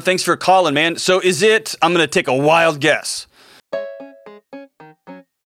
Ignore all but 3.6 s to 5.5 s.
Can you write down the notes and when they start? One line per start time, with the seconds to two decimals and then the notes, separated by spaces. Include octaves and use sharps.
3.72 G#3 C#5 E5
4.00 C#4
4.26 G#3
4.53 C#4
4.80 D#3
5.07 F#3 C#4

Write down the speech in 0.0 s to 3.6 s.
Thanks for calling, man. So, is it, I'm going to take a wild guess,